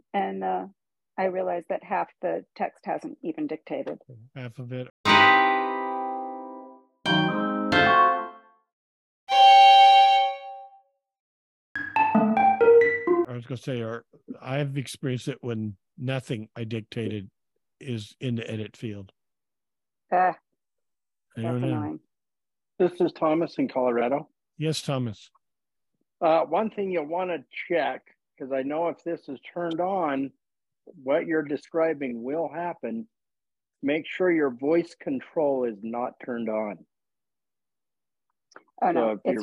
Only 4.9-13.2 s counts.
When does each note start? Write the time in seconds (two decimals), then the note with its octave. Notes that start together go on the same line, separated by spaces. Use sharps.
5.05 C4 D#4 E4 G4 B4
7.06 D#3 F#3 D#4 G5
7.28 G#3 C4 D#4
7.72 A3 F4 C5
7.86 C4 F#4
9.29 C#5 G5
11.76 G#6
11.96 A5
12.15 A3
12.37 G5
12.61 A#4
12.81 B6
13.07 F4